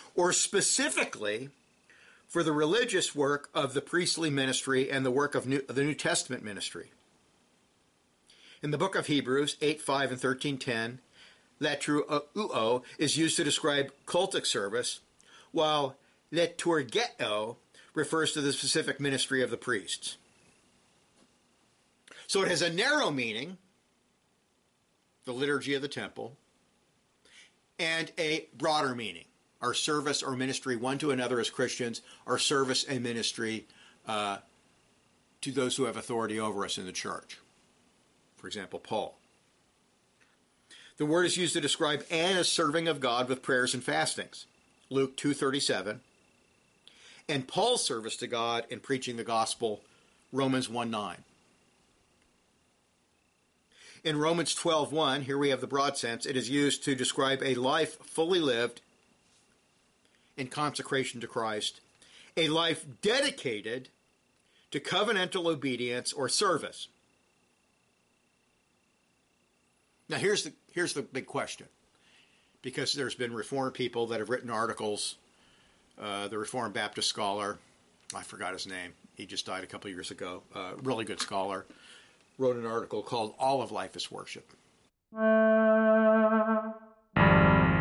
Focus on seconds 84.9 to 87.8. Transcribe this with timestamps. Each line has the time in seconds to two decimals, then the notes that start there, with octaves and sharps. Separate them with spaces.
85.15 A3
87.16 G#1 F2 G3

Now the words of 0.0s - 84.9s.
or specifically for the religious work of the priestly ministry and the work of, New, the New Testament ministry. In the book of Hebrews 8 5 and 13 10, letruo uh, is used to describe cultic service, while liturgeo refers to the specific ministry of the priests. So it has a narrow meaning, the liturgy of the temple, and a broader meaning. Our service or ministry one to another as Christians, our service and ministry uh, to those who have authority over us in the church. For example, Paul. The word is used to describe Anna's serving of God with prayers and fastings. Luke 2:37. And Paul's service to God in preaching the gospel, Romans 1:9. In Romans 12:1, here we have the broad sense, it is used to describe a life fully lived in consecration to Christ, a life dedicated to covenantal obedience or service. Now here's the here's the big question. Because there's been reformed people that have written articles, uh, the Reformed Baptist scholar, I forgot his name. He just died a couple years ago. Uh, really good scholar wrote an article called All of Life is Worship,